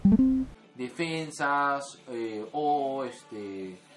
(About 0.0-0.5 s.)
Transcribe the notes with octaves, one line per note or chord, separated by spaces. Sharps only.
G3
A3
C4